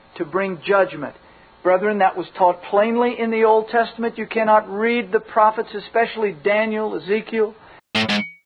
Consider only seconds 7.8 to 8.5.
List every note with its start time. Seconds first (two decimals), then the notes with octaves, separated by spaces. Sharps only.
7.95 A2
8.09 G#2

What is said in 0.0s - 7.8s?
to bring judgment. Brethren, that was taught plainly in the Old Testament. You cannot read the prophets, especially Daniel, Ezekiel,